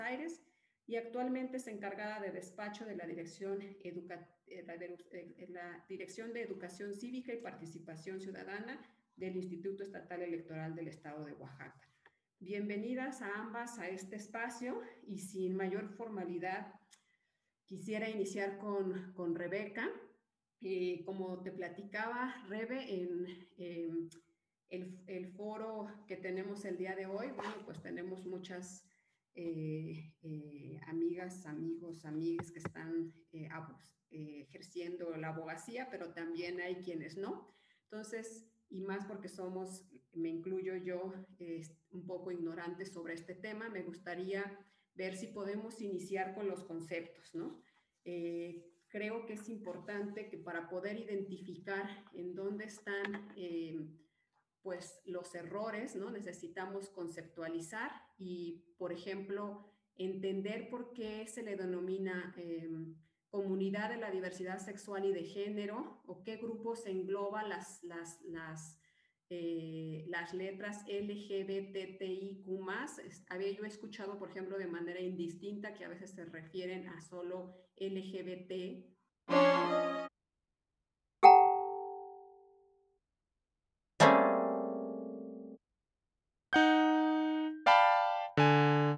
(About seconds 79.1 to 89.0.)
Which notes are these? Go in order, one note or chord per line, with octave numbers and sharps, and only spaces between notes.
F3 C#4 D4 C#5 C6
C#4 D#5
G4 A4 F#5 G5 A5 A#5
G3 A3 A#3 C4 C#4 G#4
D#4 F#5 G6
D5 F5 G5 A5 B5
D3 G#5